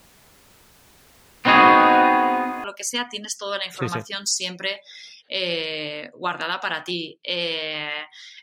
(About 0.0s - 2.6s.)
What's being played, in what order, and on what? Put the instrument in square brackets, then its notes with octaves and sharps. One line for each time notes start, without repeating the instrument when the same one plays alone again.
[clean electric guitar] B3 C4 D#4 F#4 G#4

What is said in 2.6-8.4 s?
lo que sea, tienes toda la información siempre eh, guardada para ti. Eh,